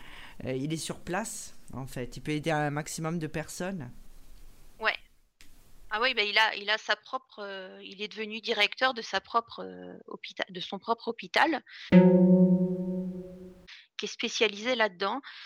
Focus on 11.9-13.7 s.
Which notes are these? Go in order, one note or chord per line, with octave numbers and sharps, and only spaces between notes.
F3 F#3